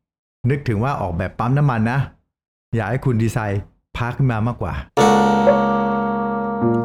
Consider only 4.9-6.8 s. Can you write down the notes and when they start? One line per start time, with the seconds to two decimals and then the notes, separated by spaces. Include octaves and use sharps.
4.97 C#2 A#3 D4 F#4 A4
5.47 C#5
6.61 A#2